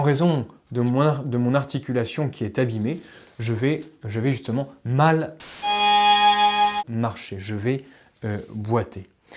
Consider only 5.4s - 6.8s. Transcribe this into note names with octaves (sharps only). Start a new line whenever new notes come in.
G#3 G#5